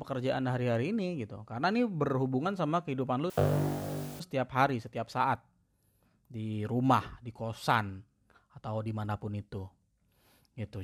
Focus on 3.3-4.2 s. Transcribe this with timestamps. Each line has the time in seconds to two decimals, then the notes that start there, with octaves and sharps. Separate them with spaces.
3.38 G1